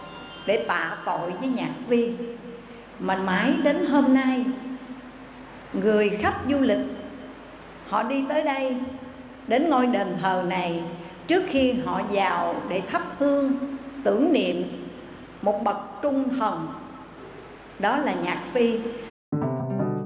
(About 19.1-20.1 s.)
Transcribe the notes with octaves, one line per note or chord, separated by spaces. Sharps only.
D3
C3 B3
C3
G3
B2 D3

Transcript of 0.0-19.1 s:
để tạ tội với nhạc viên mà mãi đến hôm nay, người khách du lịch, họ đi tới đây, đến ngôi đền thờ này, trước khi họ vào để thắp hương, tưởng niệm một bậc trung thần đó là nhạc phi.